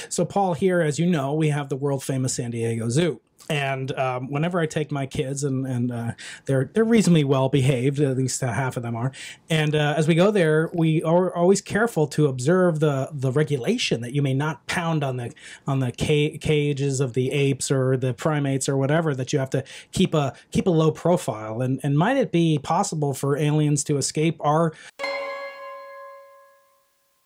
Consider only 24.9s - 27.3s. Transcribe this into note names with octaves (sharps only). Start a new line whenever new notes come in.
C#5 C6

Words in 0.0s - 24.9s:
So, Paul, here, as you know, we have the world famous San Diego Zoo and um, whenever I take my kids, and and uh, they're they're reasonably well behaved, at least uh, half of them are. And uh, as we go there, we are always careful to observe the the regulation that you may not pound on the on the ca- cages of the apes or the primates or whatever. That you have to keep a keep a low profile. And and might it be possible for aliens to escape our